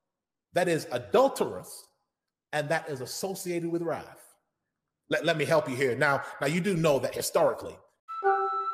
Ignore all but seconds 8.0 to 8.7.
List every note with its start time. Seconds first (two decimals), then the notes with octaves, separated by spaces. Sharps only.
8.09 E6
8.24 G4 F#6
8.29 E6